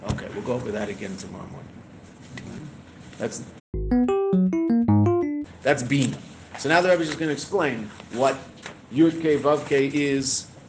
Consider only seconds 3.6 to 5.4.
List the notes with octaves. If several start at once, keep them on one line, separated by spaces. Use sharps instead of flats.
G#1
B3
G4
F#3
E4
A#3
G#2
F4
D4